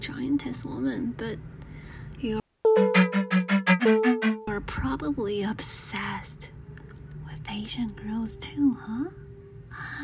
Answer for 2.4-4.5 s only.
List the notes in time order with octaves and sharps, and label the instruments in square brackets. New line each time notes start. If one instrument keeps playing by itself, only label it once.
[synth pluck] A4
[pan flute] G3 [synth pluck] B4
[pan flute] F#3
G3
F#3
G3
F#3
B3
[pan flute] A3 [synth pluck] A4
[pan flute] B3
A3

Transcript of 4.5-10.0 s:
are probably obsessed with Asian girls too, huh?